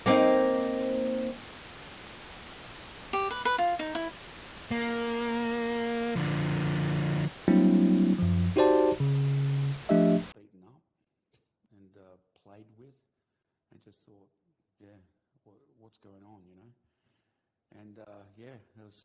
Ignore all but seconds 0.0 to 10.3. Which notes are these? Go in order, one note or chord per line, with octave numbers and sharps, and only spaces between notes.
A#3 C4 D#4
G4
B4
B4
F4
D#4
E4
A#3
D3 F3
F#3 G3 A#3 C4 D4 E4
F#2 F3
D#4 F#4 G4 C5 D5 A5
C#3
F3 A3 D4 G4 D#5 E5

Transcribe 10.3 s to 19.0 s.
beaten up and uh, played with, and just thought, yeah, what, what's going on, you know? And uh, yeah, it was,